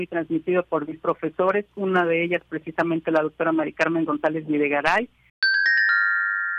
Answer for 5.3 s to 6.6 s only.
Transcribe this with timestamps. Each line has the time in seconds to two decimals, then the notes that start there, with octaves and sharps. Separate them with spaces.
5.43 G6
5.54 G#6
5.66 A#6
5.77 A6
5.89 F6